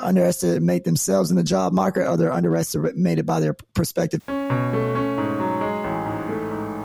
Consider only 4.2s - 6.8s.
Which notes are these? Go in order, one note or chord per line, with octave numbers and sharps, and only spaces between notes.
C#4
B2
A3
C#4
G#2
F#3
G#3
A1
G#2
A3
G#2